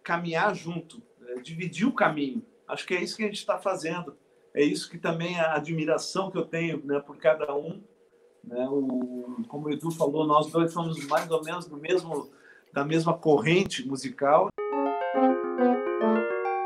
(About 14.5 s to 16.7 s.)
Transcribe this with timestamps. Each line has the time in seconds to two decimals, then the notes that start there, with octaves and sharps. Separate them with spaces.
14.58 G#4
14.72 C#4 A5
14.86 F5
15.01 C5
15.15 C4 G#4
15.29 F4
15.44 C4
15.58 B3 C5
15.73 G#4
15.87 F4
16.01 A3 D5
16.16 A#4
16.30 F#4
16.45 G5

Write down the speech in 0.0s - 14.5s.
Caminhar junto, dividir o caminho. Acho que é isso que a gente está fazendo. É isso que também é a admiração que eu tenho né, por cada um né? O, como o Edu falou, nós dois somos mais ou menos do mesmo, da mesma corrente musical.